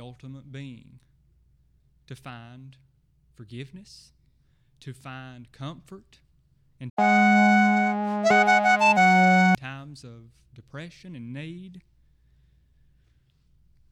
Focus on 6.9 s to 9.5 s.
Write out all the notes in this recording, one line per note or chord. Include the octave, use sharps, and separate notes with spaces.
G#3 F#5
E5
G#3 F#5
F#5
F#5
A5
F#3 F#5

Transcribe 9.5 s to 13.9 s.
times of depression and need.